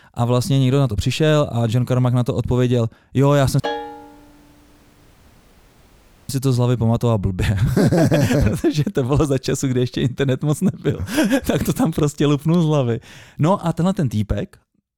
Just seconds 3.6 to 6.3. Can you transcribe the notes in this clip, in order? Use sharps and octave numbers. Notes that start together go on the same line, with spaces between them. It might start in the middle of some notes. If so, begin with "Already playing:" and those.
D4 A#4 G#5 A#5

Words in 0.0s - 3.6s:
A vlastně někdo na to přišel a John Carmack na to odpověděl, jo, já jsem